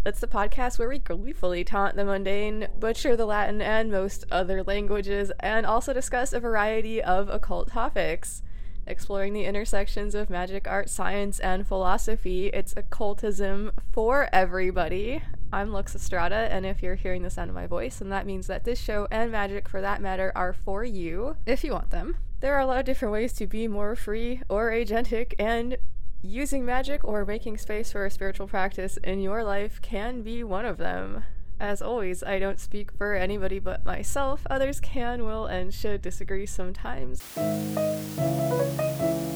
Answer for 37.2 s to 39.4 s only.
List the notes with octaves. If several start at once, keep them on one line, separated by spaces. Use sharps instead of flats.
G#2 D#3 E5
D#5
C#2 C#3 E3 E5
E5
B4
C#5
D#5
C#2 C#3 E3 E5